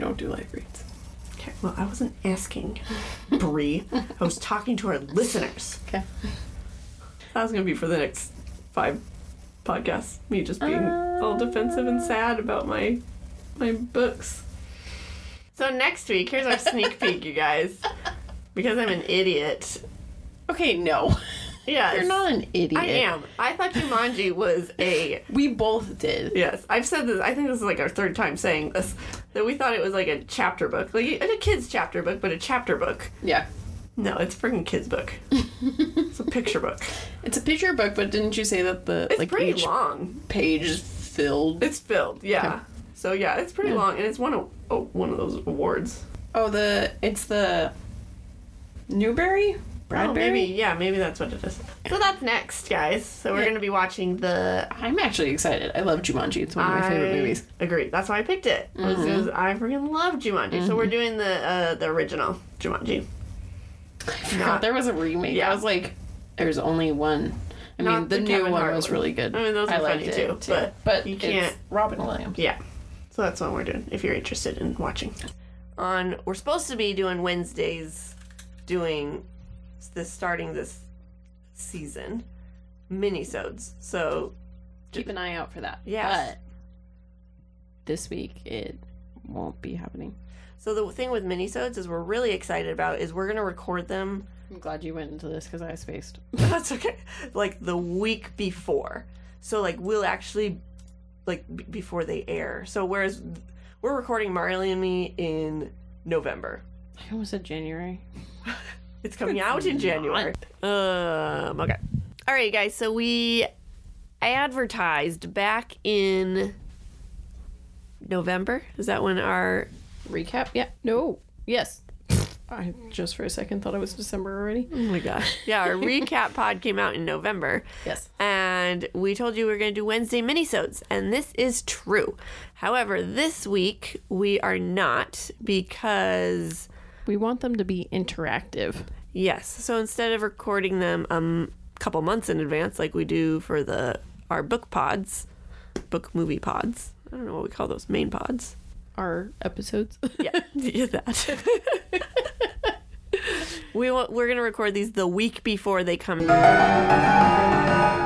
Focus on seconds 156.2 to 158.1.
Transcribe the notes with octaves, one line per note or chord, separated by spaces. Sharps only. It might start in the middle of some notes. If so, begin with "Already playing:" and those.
Already playing: E3
C#3 F5
G3 F#5
G2 G5
F#3
D3 G#5
G2 G5
G#5
F2
G3
D3
F2
G#5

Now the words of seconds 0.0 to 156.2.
don't do light reads. Okay. Well, I wasn't asking, Bri. I was talking to our listeners. Okay. That was gonna be for the next five podcasts. Me just being all uh. defensive and sad about my my books. So next week, here's our sneak peek, you guys. Because I'm an idiot. Okay, no. Yes. You're not an idiot. I am. I thought Jumanji was a We both did. Yes, I've said this. I think this is like our third time saying this. That we thought it was like a chapter book, like a kid's chapter book, but a chapter book. Yeah. No, it's a freaking kid's book. it's a picture book. It's a picture book, but didn't you say that the It's like pretty each long. page is filled? It's filled, yeah. So yeah, it's pretty long, and it's one of oh, one of those awards. Oh, the it's the Newbery, Oh, maybe yeah, maybe that's what it is. So that's next, guys. So we're Yeah. gonna be watching the. I'm actually excited. I love Jumanji. It's one of my favorite I movies. Agree. That's why I picked it. was Mm-hmm. 'cause I freaking love Jumanji. So we're doing the uh, the original Jumanji. I forgot there was a remake. Yeah. I was like, there's only one. I Not mean, the, the new Kevin one Hart was one. really good. I mean, those are funny too, but you it's can't- Robin Williams. Yeah. So that's what we're doing if you're interested in watching. On we're supposed to be doing Wednesdays doing this starting this season minisodes. So Keep an eye out for that. Yes. But this week it won't be happening. so the thing with minisodes is we're really excited about is we're going to record them I'm glad you went into this because I spaced. that's okay like the week before. So like we'll actually like b- before they air. So whereas we're recording Marley and me in November. I almost said January. It's coming out in January. Um, okay. All right, guys. So we advertised back in November. Is that when our Recap? Yeah. No. Yes. I just for a second thought it was December already. Oh my gosh. Yeah, our recap pod came out in November. Yes. And we told you we were going to do Wednesday minisodes, and this is true. However, this week we are not because We want them to be interactive. yes. So instead of recording them um, a couple months in advance like we do for the our book pods, book movie pods. I don't know what we call those main pods. Our episodes. Yeah, yeah that. we want, we're gonna record these the week before they come